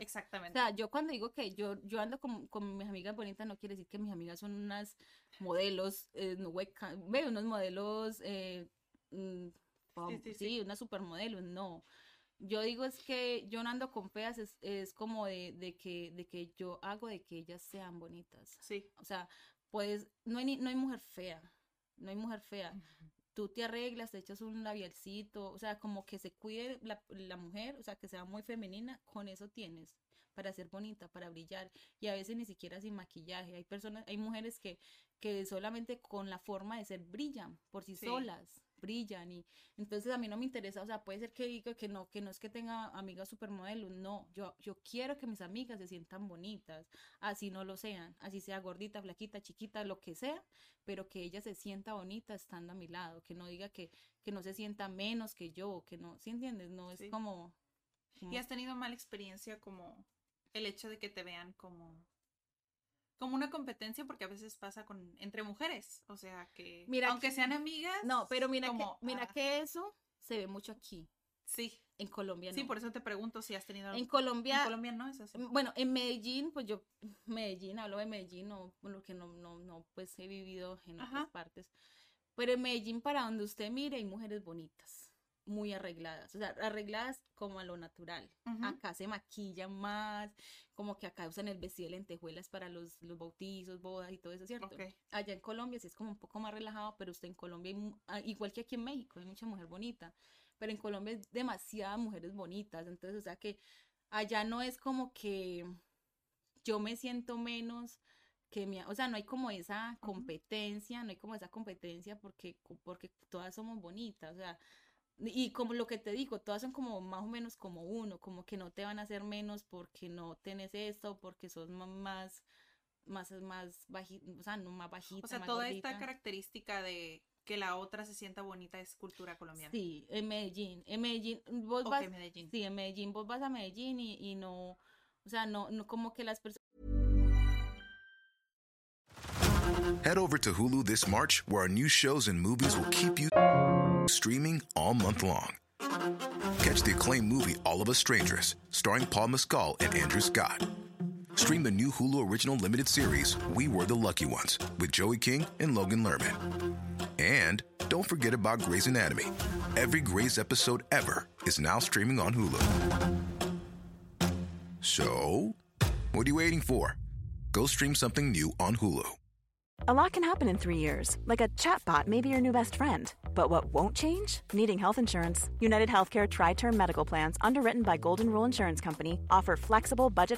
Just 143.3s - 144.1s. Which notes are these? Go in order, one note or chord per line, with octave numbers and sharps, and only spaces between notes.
D#5
F3 C#5 F5
C#3
F3
F3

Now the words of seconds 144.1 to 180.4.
streaming all month long. Catch the acclaimed movie All of Us Strangers, starring Paul Mescal and Andrew Scott. Stream the new Hulu original limited series We Were the Lucky Ones with Joey King and Logan Lerman. And don't forget about Grey's Anatomy. Every Grey's episode ever is now streaming on Hulu. So, what are you waiting for? Go stream something new on Hulu. A lot can happen in three years, like a chatbot may be your new best friend. But what won't change? Needing health insurance. United Healthcare Tri Term Medical Plans, underwritten by Golden Rule Insurance Company, offer flexible, budget